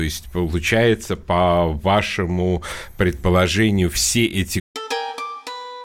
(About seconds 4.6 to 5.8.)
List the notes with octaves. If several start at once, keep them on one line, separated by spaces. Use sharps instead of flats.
A4
A#4 D5 G5 G#5
D6
B4